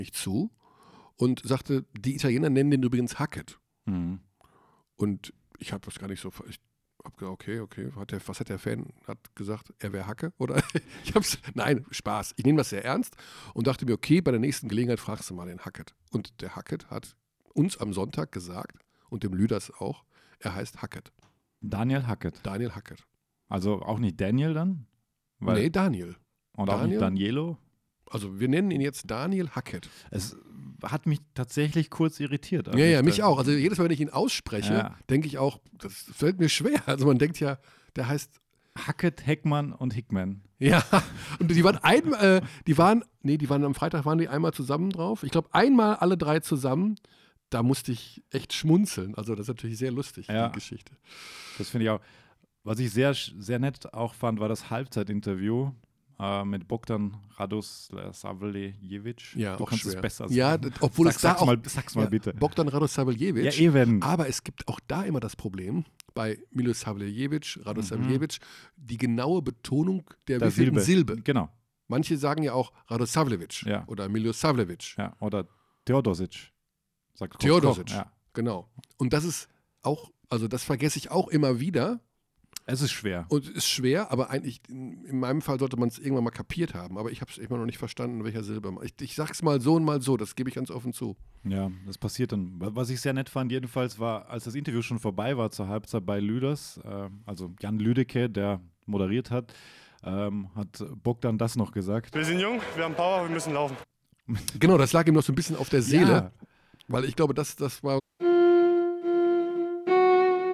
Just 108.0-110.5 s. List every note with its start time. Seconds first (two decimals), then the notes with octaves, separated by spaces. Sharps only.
108.21 F4
109.04 F4
109.87 F#4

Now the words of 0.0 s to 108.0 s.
mich zu und sagte, die Italiener nennen den übrigens Hackett. Mhm. Und ich habe das gar nicht so. Ich habe gedacht, okay, okay. Hat der, was hat der Fan? Hat gesagt, er wäre Hacke? Oder ich hab's. Nein, Spaß. Ich nehme das sehr ernst und dachte mir, okay, bei der nächsten Gelegenheit fragst du mal den Hackett. Und der Hackett hat uns am Sonntag gesagt und dem Lüders auch, er heißt Hackett. Daniel Hackett. Daniel Hackett. Also auch nicht Daniel dann? Weil, nee, Daniel. und auch nicht Daniel? Danielo? Also wir nennen ihn jetzt Daniel Hackett. Es hat mich tatsächlich kurz irritiert. Ja, ja, mich auch. Also jedes Mal, wenn ich ihn ausspreche, Ja. denke ich auch, das fällt mir schwer. Also man denkt ja, der heißt Hackett, Heckmann und Hickman. Ja, und die waren ein, äh, die waren, nee, die waren am Freitag waren die einmal zusammen drauf. Ich glaube, einmal alle drei zusammen. Da musste ich echt schmunzeln. Also das ist natürlich sehr lustig, Ja. die Geschichte. Das finde ich auch. Was ich sehr, sehr nett auch fand, war das Halbzeitinterview äh, mit Bogdan Radosavljevic. Ja, du auch kannst schwer. es besser ja, sagen. d- obwohl Sag- es da auch, mal, sag's mal ja, bitte. Bogdan Radosavljevic. Ja, eben. Aber es gibt auch da immer das Problem bei Milosavljevic, Radosavljevic, die genaue Betonung der, Der wievielten Silbe. Genau. Manche sagen ja auch Radosavljevic Ja. oder Milosavljevic. Ja. Oder Theodosic. Sagt Theodosic. Ja. Genau. Und das ist auch, also das vergesse ich auch immer wieder. Es ist schwer. Und ist schwer, aber eigentlich, in, in meinem Fall sollte man es irgendwann mal kapiert haben. Aber ich habe es immer noch nicht verstanden, in welcher Silbe. Ich, ich sag's mal so und mal so, das gebe ich ganz offen zu. Ja, das passiert dann. Was ich sehr nett fand, jedenfalls war, als das Interview schon vorbei war zur Halbzeit bei Lüders, äh, also Jan Lüdecke, der moderiert hat, ähm, hat Bogdan das noch gesagt. Wir sind jung, wir haben Power, wir müssen laufen. Genau, das lag ihm noch so ein bisschen auf der Seele, Ja. weil ich glaube, das, das war